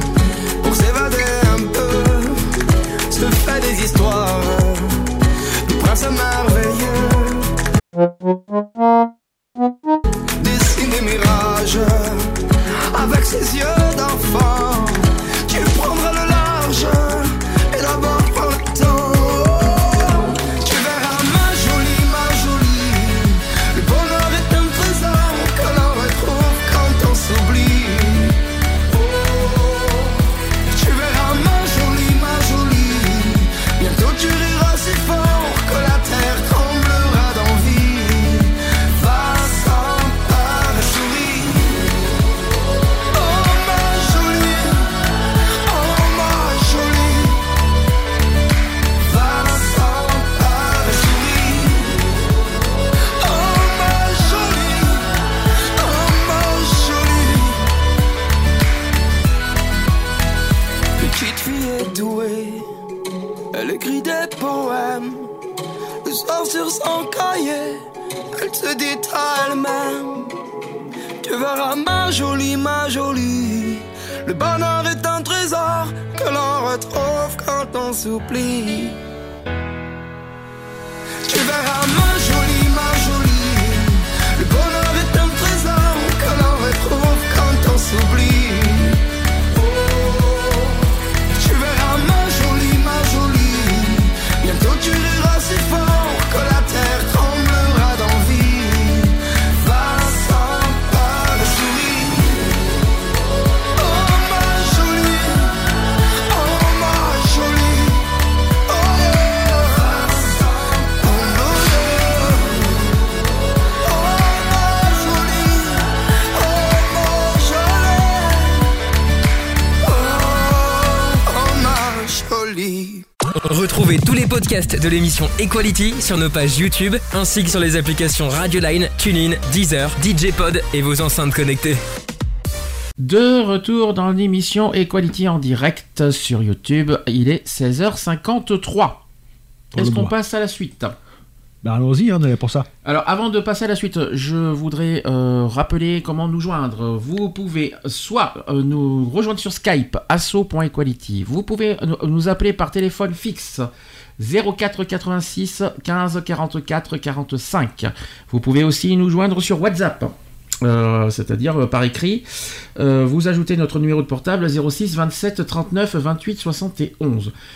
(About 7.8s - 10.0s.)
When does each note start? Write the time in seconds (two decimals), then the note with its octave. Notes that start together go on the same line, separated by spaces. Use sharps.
7.96 F3
8.23 F#3
8.50 G#3
8.78 A#3
9.58 B3
9.86 D#4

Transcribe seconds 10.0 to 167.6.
dessine des mirages avec ses yeux d'enfant. Podcasts de l'émission Equality sur nos pages YouTube ainsi que sur les applications Radioline, TuneIn, Deezer, DJ Pod et vos enceintes connectées. De retour dans l'émission Equality en direct sur YouTube, il est 16h53. Pour Est-ce qu'on passe à la suite? Ben allons-y, on est là pour ça. Alors, avant de passer à la suite, je voudrais euh, rappeler comment nous joindre. Vous pouvez soit euh, nous rejoindre sur Skype, asso.equality. Vous pouvez nous appeler par téléphone fixe 04 86 15 44 45. Vous pouvez aussi nous joindre sur WhatsApp. euh, c'est-à-dire euh, par écrit, Euh, vous ajoutez notre numéro de portable 06 27 39 28 71.